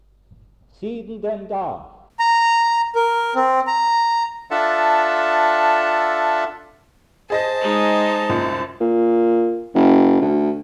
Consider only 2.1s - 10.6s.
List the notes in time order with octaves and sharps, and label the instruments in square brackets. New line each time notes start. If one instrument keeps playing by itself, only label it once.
[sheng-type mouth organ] A#5
A#4
C4
A#5
[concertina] D4 F4 A4 E5 F#5 A5
[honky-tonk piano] G#4 D#5 A#6 [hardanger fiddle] C5 A5
[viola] G#3 D#4
[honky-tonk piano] C2 F#2 A#2
[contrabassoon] A#2
F#1
D2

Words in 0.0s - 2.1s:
Siden den dag,